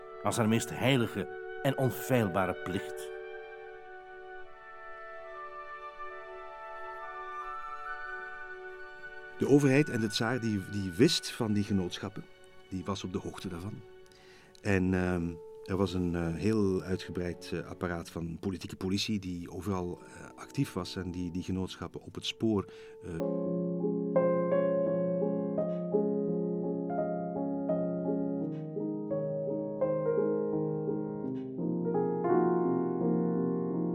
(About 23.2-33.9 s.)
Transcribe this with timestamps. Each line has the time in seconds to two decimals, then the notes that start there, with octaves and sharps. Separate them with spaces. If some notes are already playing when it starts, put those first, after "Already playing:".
Already playing: F3 G#3 C#4 C5 C#5
23.45 F3
23.80 G#3 C#4
24.15 F3 C5
24.50 G#3 C#4 C#5
24.86 F3 C#5
25.21 G#3 C#4
25.58 F3 D#5
25.92 G#3 C#4
26.28 F3
26.63 G#3 C#4
26.90 F5
26.98 F3 D#5
27.35 G#3 C#4
27.69 F3 D#5
28.05 G#3 C#4
28.41 D#3
28.76 G#3 D#4
29.10 D#3 C#5
29.47 G#3 D#4
29.81 D#3 C5
30.06 A#4
30.17 G#3 D#4
30.53 D#3
30.87 G#3 D#4
31.23 C3
31.58 F3 A#3 D#4
31.85 A#4
31.93 C3 G#4
32.24 F4
32.29 F3 A#3 D#4 F#4
32.64 C3
33.01 F3 A#3 D#4
33.36 C3
33.70 F3 A#3 D#4